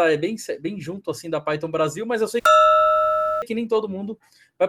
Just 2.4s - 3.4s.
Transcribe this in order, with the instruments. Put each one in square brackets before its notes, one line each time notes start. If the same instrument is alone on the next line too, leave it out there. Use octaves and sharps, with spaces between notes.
[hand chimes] D#5 E6 F6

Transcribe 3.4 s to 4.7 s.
que nem todo mundo vai